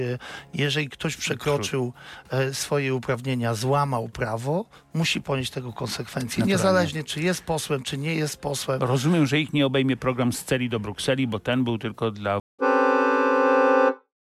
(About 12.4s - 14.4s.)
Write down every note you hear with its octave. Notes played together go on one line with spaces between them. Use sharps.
C4 C#4 G4 A4 B4 C5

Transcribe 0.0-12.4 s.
E, jeżeli ktoś przekroczył swoje uprawnienia, złamał prawo, musi ponieść tego konsekwencje. Naturalnie. Niezależnie, czy jest posłem, czy nie jest posłem. Rozumiem, że ich nie obejmie program z celi do Brukseli, bo ten był tylko dla